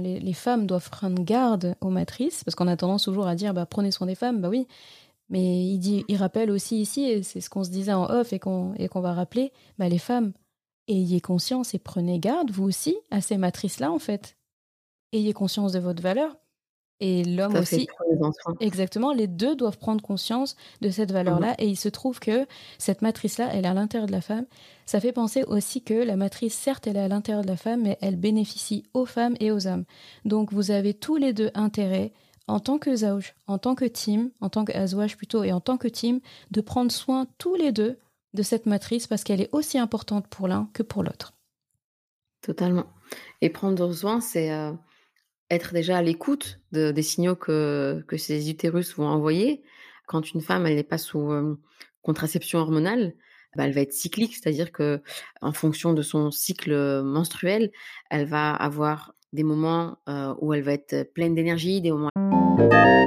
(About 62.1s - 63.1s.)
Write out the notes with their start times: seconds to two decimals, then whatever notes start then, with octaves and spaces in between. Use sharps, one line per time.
62.16 G3
62.32 F2 A5
62.57 A1 A2 F4 A#4 D5
62.71 A1 D#5 F5 A5 G#6 A6
62.84 C2 A#5